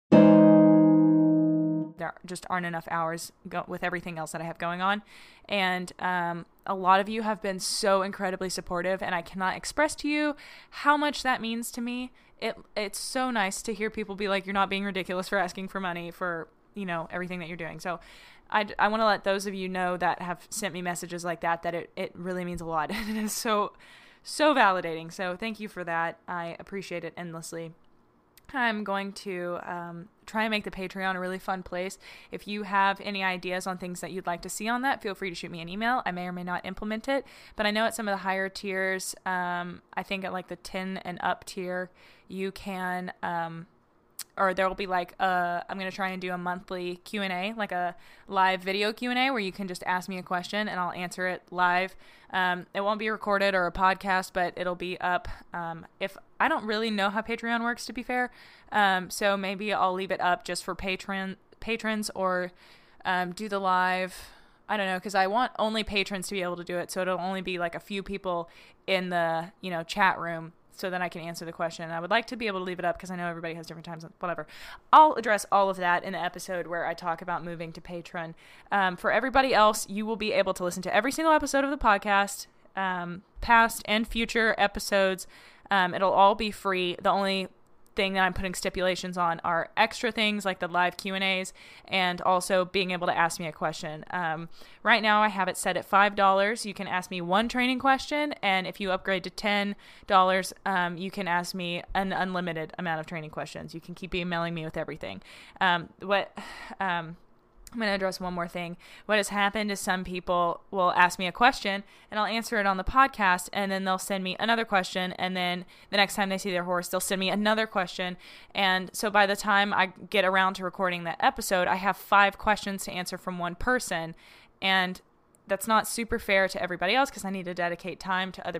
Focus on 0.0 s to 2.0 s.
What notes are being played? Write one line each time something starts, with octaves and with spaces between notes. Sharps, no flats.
E3 G#3 D#4 C5 D5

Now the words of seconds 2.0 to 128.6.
There just aren't enough hours go- with everything else that I have going on. And um, a lot of you have been so incredibly supportive, and I cannot express to you how much that means to me. It, it's so nice to hear people be like, you're not being ridiculous for asking for money for you know everything that you're doing. So i, I want to let those of you know that have sent me messages like that that it, it really means a lot. It is so so validating. So thank you for that. I appreciate it endlessly I'm going to um, try and make the Patreon a really fun place. If you have any ideas on things that you'd like to see on that, feel free to shoot me an email. I may or may not implement it, but I know at some of the higher tiers, um, I think at like the 10 and up tier, you can um, or there will be like a I'm going to try and do a monthly Q&A, like a live video Q&A where you can just ask me a question and I'll answer it live. Um, it won't be recorded or a podcast, but it'll be up. Um, if I don't really know how Patreon works, to be fair, um, so maybe I'll leave it up just for patron patrons or um, do the live. I don't know because I want only patrons to be able to do it, so it'll only be like a few people in the you know chat room so then I can answer the question. I would like to be able to leave it up because I know everybody has different times, whatever. I'll address all of that in the episode where I talk about moving to Patreon. Um, for everybody else, you will be able to listen to every single episode of the podcast, um, past and future episodes. Um, it'll all be free. The only thing that I'm putting stipulations on are extra things like the live Q and A's and also being able to ask me a question. Um, right now, I have it set at five dollars. You can ask me one training question, and if you upgrade to ten dollars, um, you can ask me an unlimited amount of training questions. You can keep emailing me with everything. Um, what um, I'm going to address one more thing. What has happened is some people will ask me a question and I'll answer it on the podcast, and then they'll send me another question. And then the next time they see their horse, they'll send me another question. And so by the time I get around to recording that episode, I have five questions to answer from one person. And that's not super fair to everybody else because I need to dedicate time to other